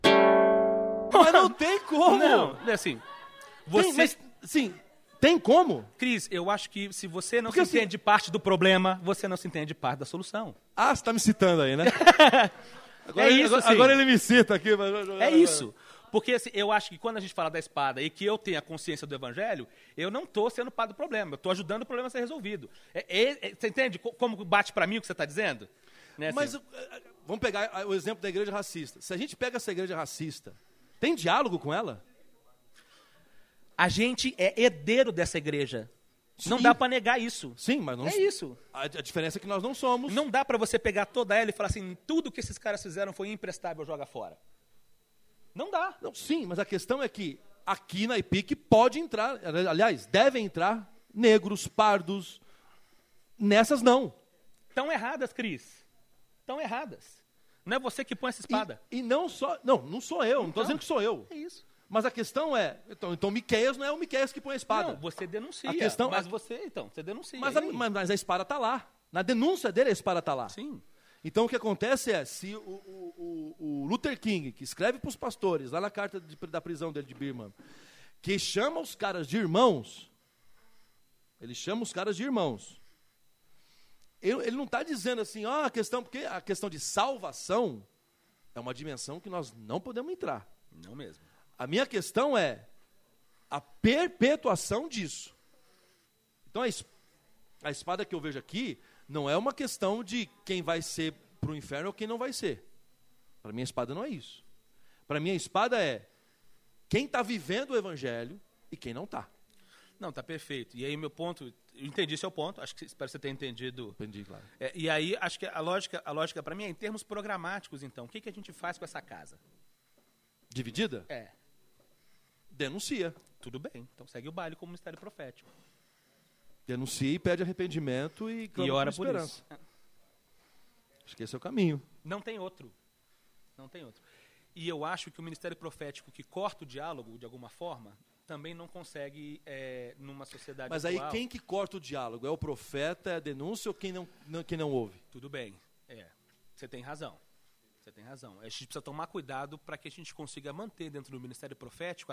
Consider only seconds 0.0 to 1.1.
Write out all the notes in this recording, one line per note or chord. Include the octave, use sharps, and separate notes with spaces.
G3 A3 C#4